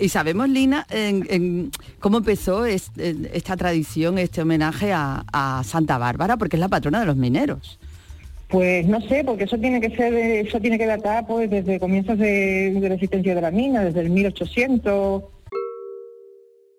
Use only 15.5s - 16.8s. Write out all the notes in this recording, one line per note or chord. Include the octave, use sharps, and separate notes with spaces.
G4 A#4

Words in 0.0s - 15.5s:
Y sabemos, Lina, en- en cómo empezó es- en esta tradición, este homenaje a, a Santa Bárbara, porque es la patrona de los mineros. Pues no sé, porque eso tiene que ser, eso tiene que datar pues desde comienzos de, de la existencia de la mina, desde el 1800